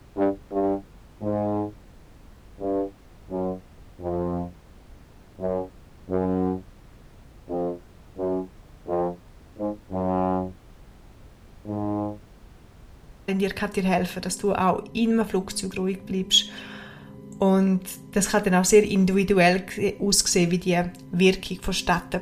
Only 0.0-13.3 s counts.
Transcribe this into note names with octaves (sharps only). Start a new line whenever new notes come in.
G2
G2
G#2
G2
F#2
F2
F#2
F#2
F2
F#2
F2
G#2
F#2
G#2